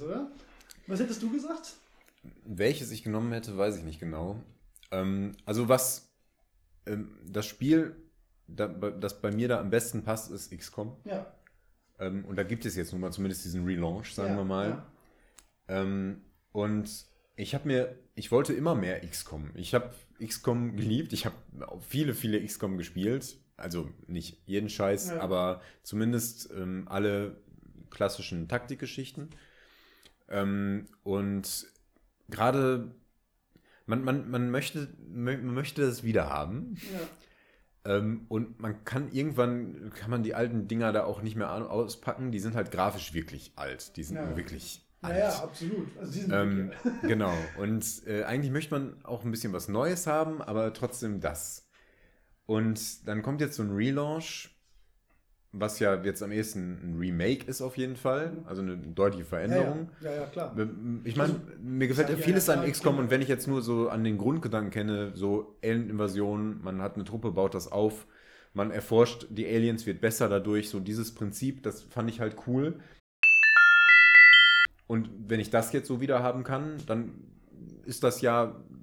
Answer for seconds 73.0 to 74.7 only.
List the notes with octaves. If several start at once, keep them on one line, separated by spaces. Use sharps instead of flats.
E7
A6
F6
B6
B6
G7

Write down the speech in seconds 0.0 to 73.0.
oder? Was hättest du gesagt? Welches ich genommen hätte, weiß ich nicht genau. Ähm, also was ähm, das Spiel, da, das bei mir da am besten passt, ist XCOM. Ja. Ähm, und da gibt es jetzt nun mal zumindest diesen Relaunch, sagen ja, wir mal. Ja. Ähm, und ich habe mir, ich wollte immer mehr XCOM. Ich habe XCOM geliebt. Ich habe viele, viele XCOM gespielt. Also nicht jeden Scheiß, Ja. aber zumindest ähm, alle klassischen Taktikgeschichten. Ähm, und gerade man, man, man möchte, man möchte es wieder haben. ja. Ähm, und man kann irgendwann, kann man die alten Dinger da auch nicht mehr auspacken. Die sind halt grafisch wirklich alt. Die sind Ja. wirklich Ja, alt. ja, absolut. Also die sind Ähm, genau. Und äh, eigentlich möchte man auch ein bisschen was Neues haben, aber trotzdem das. Und dann kommt jetzt so ein Relaunch, was ja jetzt am ehesten ein Remake ist auf jeden Fall. Also eine deutliche Veränderung. Ja, ja, ja, ja klar. Ich meine, mir gefällt ja vieles an XCOM und wenn ich jetzt nur so an den Grundgedanken kenne, so Alien-Invasion, man hat eine Truppe, baut das auf, man erforscht, die Aliens wird besser dadurch, so dieses Prinzip, das fand ich halt cool.